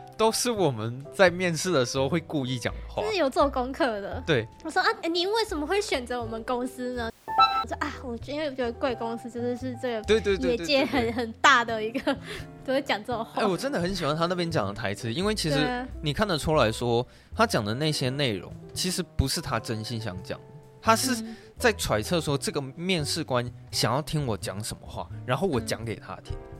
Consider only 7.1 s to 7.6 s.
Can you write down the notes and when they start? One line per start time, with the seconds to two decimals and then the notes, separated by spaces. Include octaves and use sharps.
7.28 A5
7.38 G5 E6